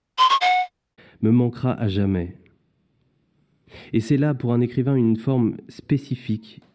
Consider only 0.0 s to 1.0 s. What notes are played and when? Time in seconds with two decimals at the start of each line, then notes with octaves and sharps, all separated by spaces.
0.18 C6
0.30 C#6
0.41 F#5